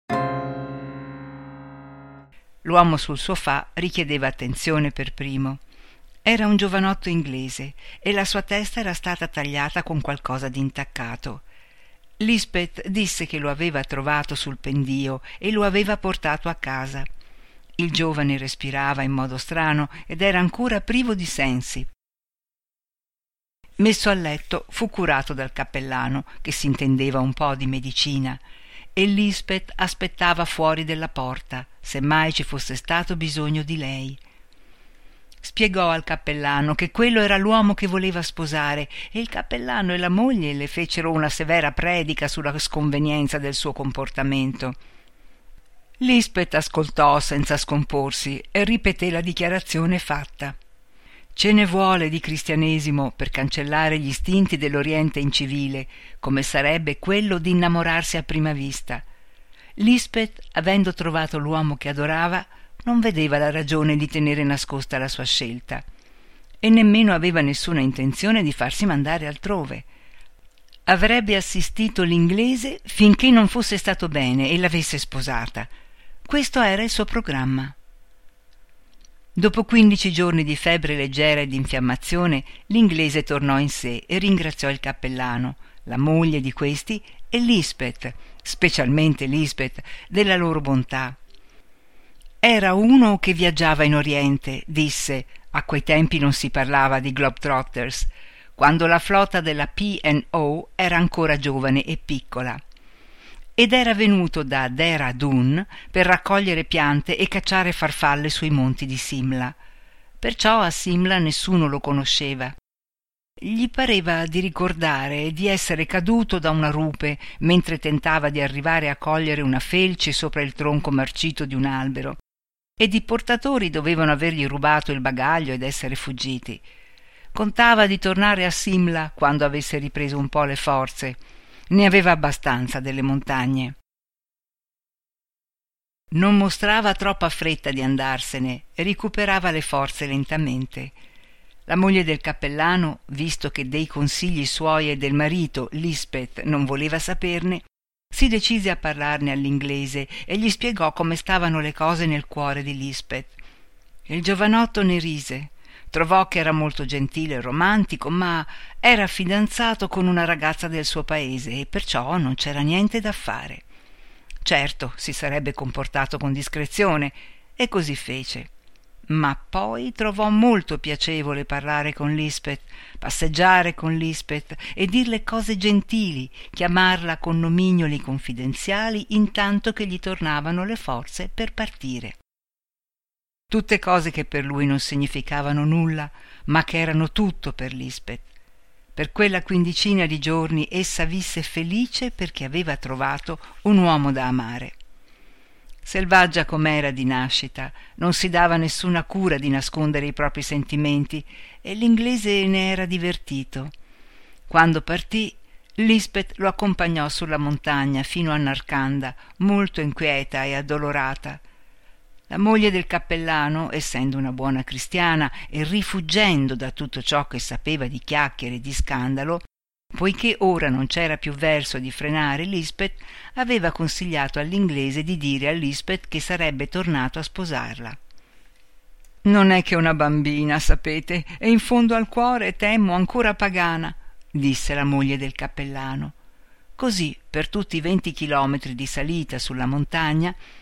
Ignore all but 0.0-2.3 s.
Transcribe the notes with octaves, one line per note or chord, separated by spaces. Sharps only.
C2 C#3 F4 C5 C6